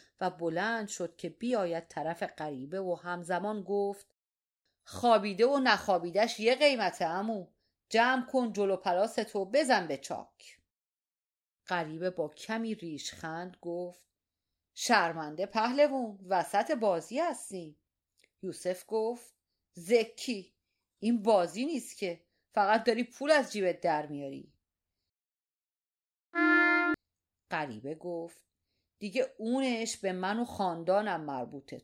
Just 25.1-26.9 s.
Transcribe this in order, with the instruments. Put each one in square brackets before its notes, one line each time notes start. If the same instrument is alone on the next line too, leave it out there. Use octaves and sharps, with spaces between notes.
[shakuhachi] D#4 [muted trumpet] F4